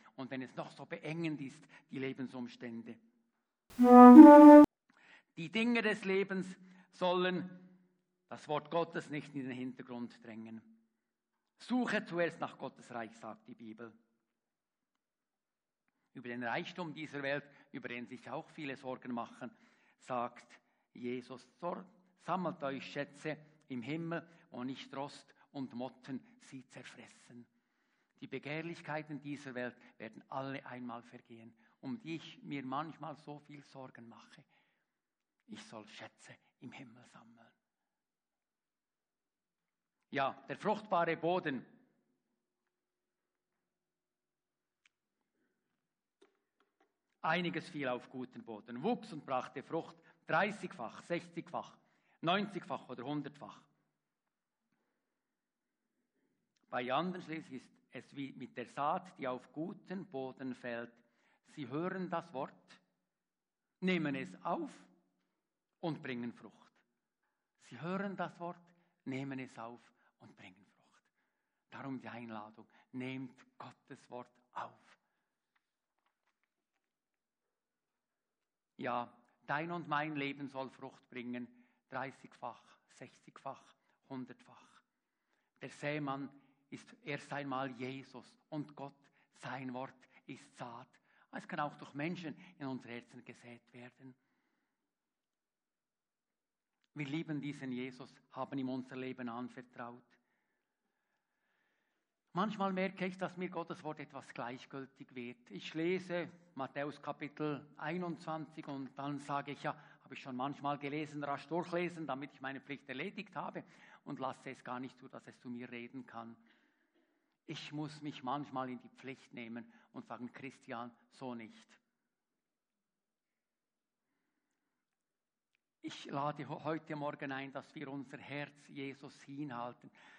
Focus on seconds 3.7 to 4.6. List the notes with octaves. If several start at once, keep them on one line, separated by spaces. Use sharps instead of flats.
B3
D#4
D4
D4